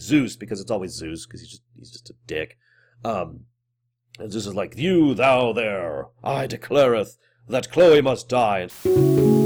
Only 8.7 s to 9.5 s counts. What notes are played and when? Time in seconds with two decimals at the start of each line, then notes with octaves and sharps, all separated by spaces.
8.85 F#4
8.96 C#3 E4
9.18 G#4
9.25 A3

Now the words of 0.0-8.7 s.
Zeus, because it's always Zeus, because he's just, he's just a dick. Um, and Zeus is like, You, thou there, I declareth that Chloe must die. And